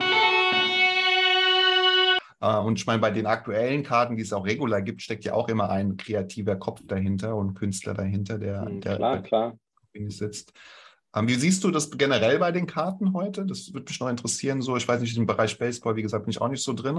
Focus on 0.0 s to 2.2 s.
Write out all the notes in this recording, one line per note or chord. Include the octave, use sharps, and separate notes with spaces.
F#4
A4
F#4
F#4